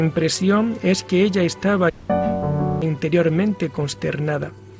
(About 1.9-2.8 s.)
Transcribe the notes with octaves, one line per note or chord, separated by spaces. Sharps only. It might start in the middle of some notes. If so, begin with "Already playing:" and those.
F#2 D5 F#5
F#2
D3
F#3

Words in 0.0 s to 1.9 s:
impresión es que ella estaba